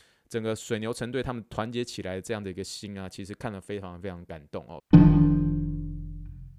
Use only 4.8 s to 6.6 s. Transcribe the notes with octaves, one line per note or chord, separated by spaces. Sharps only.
F1 D#3 F3 D4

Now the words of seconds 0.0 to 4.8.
整个水牛城队他们团结起来这样的一个心啊，其实看了非常非常感动哦。